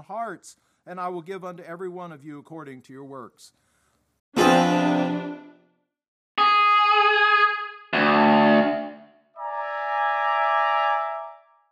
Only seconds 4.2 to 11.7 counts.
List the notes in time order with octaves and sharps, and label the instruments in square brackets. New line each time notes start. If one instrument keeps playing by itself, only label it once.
[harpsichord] F3 B4 D#5 [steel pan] B3 F4 G#4 [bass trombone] C4 [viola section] D4
[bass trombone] C3
[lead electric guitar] G#4
D2
[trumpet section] D5 E5 G#5 A#5 D6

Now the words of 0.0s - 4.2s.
hearts and I will give unto every one of you according to your works.